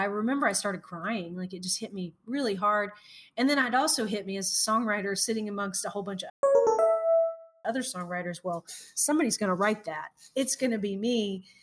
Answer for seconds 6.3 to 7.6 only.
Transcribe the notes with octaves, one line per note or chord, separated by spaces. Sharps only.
C#5
A#4
A4
E5